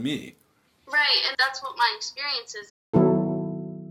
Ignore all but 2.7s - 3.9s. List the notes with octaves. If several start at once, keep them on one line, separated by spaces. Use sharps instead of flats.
D#3 F#3 B3 E4 A4